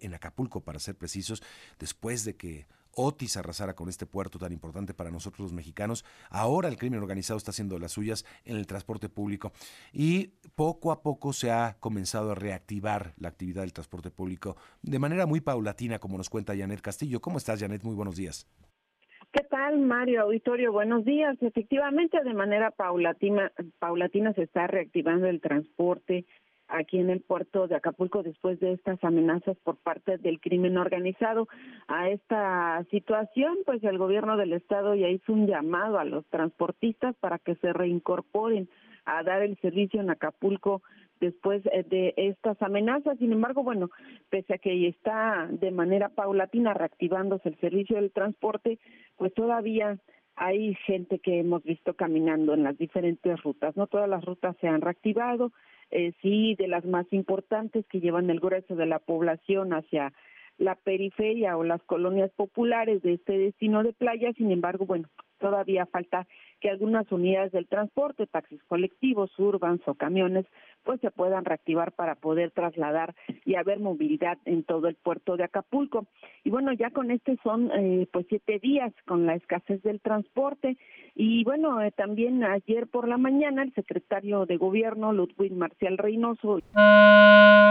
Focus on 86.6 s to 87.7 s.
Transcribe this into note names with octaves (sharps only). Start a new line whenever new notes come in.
G#3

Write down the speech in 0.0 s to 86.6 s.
en Acapulco, para ser precisos, después de que Otis arrasara con este puerto tan importante para nosotros los mexicanos. Ahora el crimen organizado está haciendo las suyas en el transporte público y poco a poco se ha comenzado a reactivar la actividad del transporte público de manera muy paulatina, como nos cuenta Janet Castillo. ¿Cómo estás, Janet? Muy buenos días. ¿Qué tal, Mario Auditorio? Buenos días. Efectivamente, de manera paulatina, paulatina se está reactivando el transporte aquí en el puerto de Acapulco después de estas amenazas por parte del crimen organizado. A esta situación, pues el gobierno del estado ya hizo un llamado a los transportistas para que se reincorporen a dar el servicio en Acapulco después eh, de estas amenazas. Sin embargo, bueno, pese a que está de manera paulatina reactivándose el servicio del transporte, pues todavía hay gente que hemos visto caminando en las diferentes rutas. No todas las rutas se han reactivado, eh, sí de las más importantes que llevan el grueso de la población hacia la periferia o las colonias populares de este destino de playa. Sin embargo, bueno, todavía falta que algunas unidades del transporte, taxis colectivos, urbans o camiones, pues se puedan reactivar para poder trasladar y haber movilidad en todo el puerto de Acapulco. Y bueno, ya con este son eh, pues siete días con la escasez del transporte y bueno, eh, también ayer por la mañana el secretario de gobierno Ludwig Marcial Reynoso